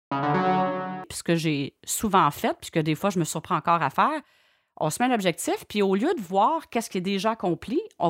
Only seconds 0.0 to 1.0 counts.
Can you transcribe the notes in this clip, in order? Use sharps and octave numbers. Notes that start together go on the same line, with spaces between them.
C#3
D3
F#3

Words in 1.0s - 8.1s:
puis ce que j'ai souvent fait, puis que des fois, je me surprends encore à faire, on se met l'objectif, puis au lieu de voir qu'est-ce qui est déjà accompli, on